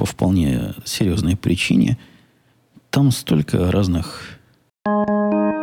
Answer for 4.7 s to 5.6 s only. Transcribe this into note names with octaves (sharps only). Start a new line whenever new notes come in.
G#3
G#3
D#4